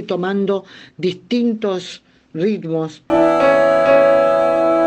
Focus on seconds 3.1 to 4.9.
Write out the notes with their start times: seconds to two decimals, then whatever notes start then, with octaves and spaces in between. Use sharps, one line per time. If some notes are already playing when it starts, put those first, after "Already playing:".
Already playing: E3 B3 D4 E4
3.40 C#4
3.86 C#4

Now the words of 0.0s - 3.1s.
tomando distintos ritmos